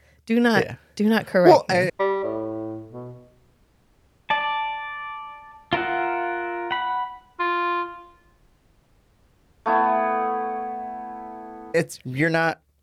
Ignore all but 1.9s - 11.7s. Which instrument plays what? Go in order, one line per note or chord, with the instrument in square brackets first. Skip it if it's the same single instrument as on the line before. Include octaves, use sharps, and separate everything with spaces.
[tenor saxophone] G3
A2
B2
[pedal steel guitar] D5 A5
F4 A#4 E5 F#5
F#5 B5
[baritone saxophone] F4
[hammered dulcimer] A3 B3 E4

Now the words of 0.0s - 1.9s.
Do not Yeah. do not correct. Well, me.